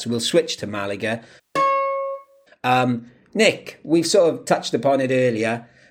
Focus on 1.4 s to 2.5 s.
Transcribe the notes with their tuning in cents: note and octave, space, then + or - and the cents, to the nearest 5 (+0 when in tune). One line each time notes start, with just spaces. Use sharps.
C#5 -25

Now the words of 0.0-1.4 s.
We'll switch to Malaga.